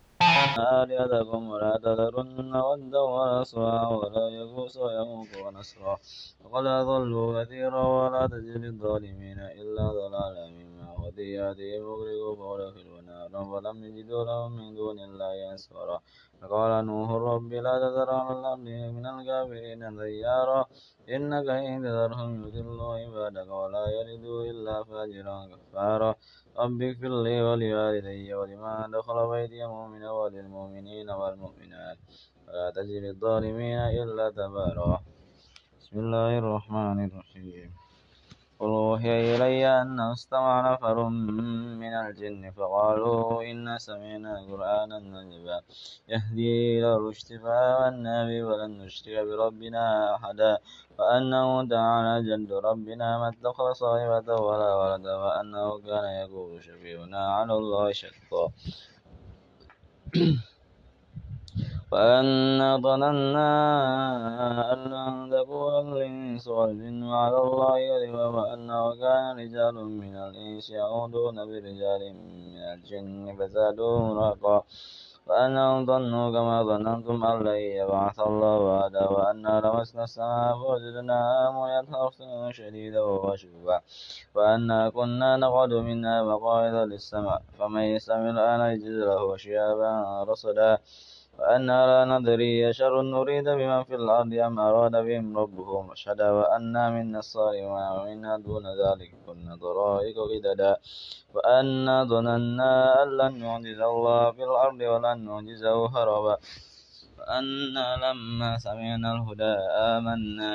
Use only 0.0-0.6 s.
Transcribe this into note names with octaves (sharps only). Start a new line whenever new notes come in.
F3
E3
C#3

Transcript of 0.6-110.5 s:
آلهتكم ولا تذرن ودا ولا سواع ولا يغوص ويعوق ونسرا وقد أضلوا كثيرا ولا تجد الظالمين إلا ضلالا مما خطيئاتهم أغرقوا فأدخلوا نارا فلم يجدوا لهم من دون الله أنصارا فقال نوح رب لا تذر على الأرض من الكافرين ديارا إنك إن تذرهم يضلوا عبادك ولا يلدوا إلا فاجرا كفارا رب اغفر لي ولوالدي ولمن دخل بيتي مؤمنا وللمؤمنين والمؤمنات ولا تجد الظالمين إلا تبارا بسم الله الرحمن الرحيم قل أوحي إلي أنه استمع نفر من الجن فقالوا إنا سمعنا قرآنا عجبا يهدي إلى الرشد فآمنا به ولن نشرك بربنا أحدا وأنه تعالى جد ربنا ما اتخذ صاحبة ولا ولدا وأنه كان يقول شفيعنا على الله شقا وأنا ظننا أن لن تكون الإنس والجن على الله كذبا وأنه كان رجال من الإنس يعودون برجال من الجن فزادوهم رهقا وأنهم ظنوا كما ظننتم أن لن يبعث الله بعدا وأنا لمسنا السماء فوجدناها مليت حرسا شديدا وشوبا وأنا كنا نقعد منها مقاعد للسمع فمن يستمع الآن يجد له شهابا رصدا وأنا لا ندري أشر نريد بمن في الأرض أم أراد بهم ربهم. رشدا وأنا منا الصالحون ومنا دون ذلك كنا طرائق قددا وأنا ظننا أن لن نعجز الله في الأرض ولن نعجزه هربا. وأنا لما سمعنا الهدى آمنا